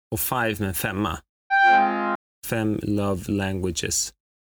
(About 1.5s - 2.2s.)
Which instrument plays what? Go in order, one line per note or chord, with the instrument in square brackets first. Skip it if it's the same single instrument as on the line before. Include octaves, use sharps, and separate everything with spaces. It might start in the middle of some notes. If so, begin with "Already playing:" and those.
Already playing: [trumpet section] G5
G#3 C4 F4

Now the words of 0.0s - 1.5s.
Och five med femma.